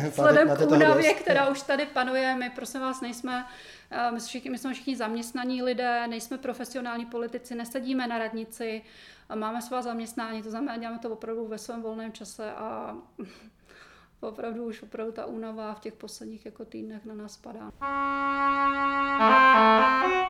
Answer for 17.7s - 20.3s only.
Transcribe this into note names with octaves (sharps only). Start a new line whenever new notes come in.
C#4
A3
C4
A3
C4
F#4